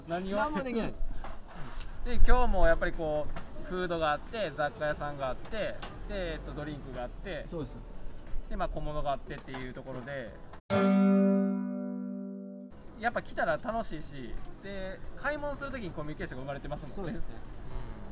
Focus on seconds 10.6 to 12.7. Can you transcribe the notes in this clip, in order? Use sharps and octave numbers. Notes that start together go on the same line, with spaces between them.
G3 B3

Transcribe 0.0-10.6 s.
何を何もできない。で今日もやっぱりこうフードがあって雑貨屋さんがあってで、えっと、ドリンクがあってそうです。で、まあ、小物があってっていうところで